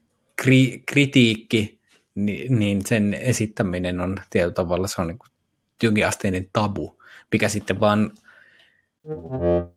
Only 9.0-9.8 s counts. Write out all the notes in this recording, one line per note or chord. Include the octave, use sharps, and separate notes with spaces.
D#3
F2
E2
C3
F2